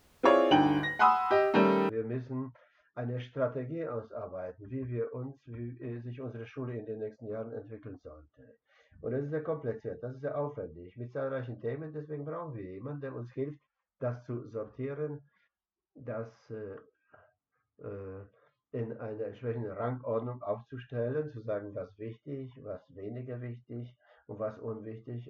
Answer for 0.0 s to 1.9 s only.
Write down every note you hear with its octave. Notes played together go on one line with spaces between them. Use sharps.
C4 E4 F4 G#4 C#5 D5
G1 D2 D3 D#4 G5 F#7
A#6
F#5 G#5 B5 C6 D#6 E6
G4 D#5
D#3 G3 A3 C#4 D#4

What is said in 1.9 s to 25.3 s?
wir müssen eine Strategie ausarbeiten, wie wir uns, wie äh, sich unsere Schule in den nächsten Jahren entwickeln sollte. Und das ist sehr kompliziert, das ist sehr aufwendig, mit zahlreichen Themen, deswegen brauchen wir jemanden, der uns hilft, das zu sortieren, das äh, äh, in einer entsprechenden Rangordnung aufzustellen, zu sagen, was wichtig, was weniger wichtig und was unwichtig